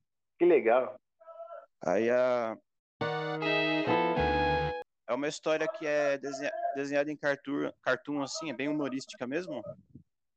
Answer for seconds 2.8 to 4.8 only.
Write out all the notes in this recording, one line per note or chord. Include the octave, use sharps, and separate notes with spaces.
D#3 D5 F#5
D#4 G#4 E5
F3 B3 E4 A4
D2 D3 D#3 B3 G#5